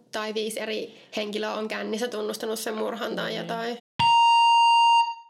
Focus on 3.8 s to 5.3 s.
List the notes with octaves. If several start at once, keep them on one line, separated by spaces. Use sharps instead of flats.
A#5